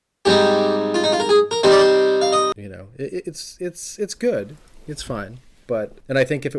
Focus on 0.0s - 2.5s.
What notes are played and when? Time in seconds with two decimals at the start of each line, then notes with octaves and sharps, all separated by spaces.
0.25 G#2 G3 C4 D#4 G4
0.94 F4
1.04 D#4
1.12 F4
1.20 A#4
1.29 G#4
1.51 A#4
1.63 C3 G3 C4 D#4 C5
1.71 D5
1.79 C5
2.21 F5
2.33 D#5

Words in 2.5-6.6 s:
You know, it, it's it's it's good, it's fine, but and I think if it